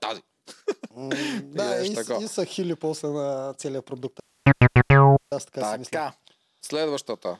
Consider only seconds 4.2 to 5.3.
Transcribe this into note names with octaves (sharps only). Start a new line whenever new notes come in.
C#3
B2
B2
C#3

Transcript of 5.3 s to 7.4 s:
Аз така си мисля. Така, следващата.